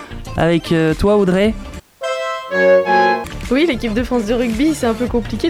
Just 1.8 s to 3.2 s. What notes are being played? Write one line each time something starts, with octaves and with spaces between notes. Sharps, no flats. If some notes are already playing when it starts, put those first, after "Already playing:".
C5 E5
F#2 C#5
A#2 F#3 A3 C5 G#5